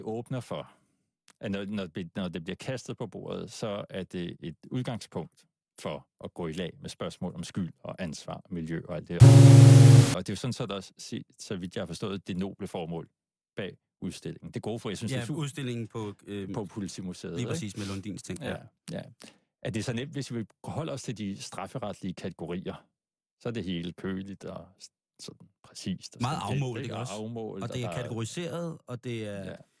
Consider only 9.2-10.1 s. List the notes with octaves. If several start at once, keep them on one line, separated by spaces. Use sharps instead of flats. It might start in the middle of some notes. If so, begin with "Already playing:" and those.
A#2 C#3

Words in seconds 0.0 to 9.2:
åbner for, at når, når, det, når det bliver kastet på bordet, så er det et udgangspunkt for at gå i lag med spørgsmål om skyld og ansvar miljø og alt det.